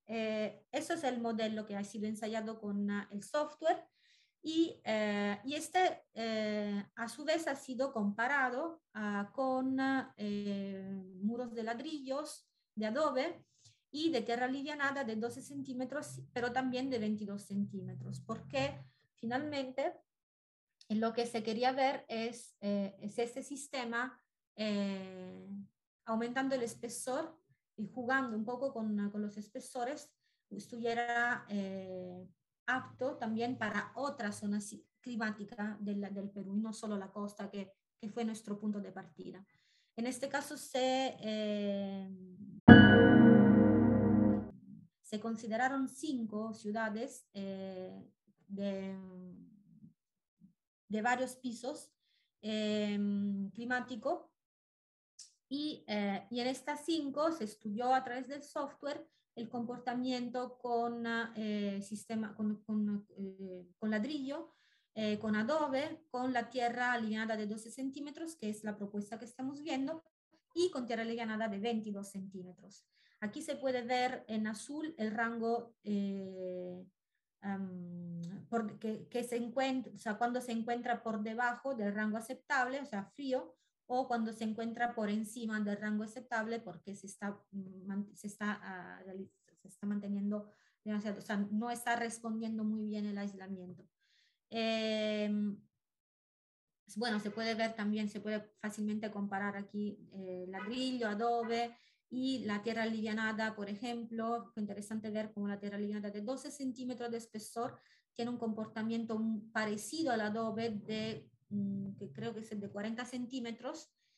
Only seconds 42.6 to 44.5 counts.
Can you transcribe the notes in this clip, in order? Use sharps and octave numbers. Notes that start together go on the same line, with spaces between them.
C2 G#2 A#3 F#6 G#6